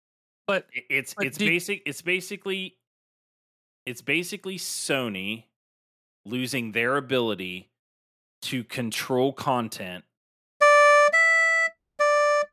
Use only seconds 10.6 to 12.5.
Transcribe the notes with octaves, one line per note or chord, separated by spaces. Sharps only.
D5
E5
D5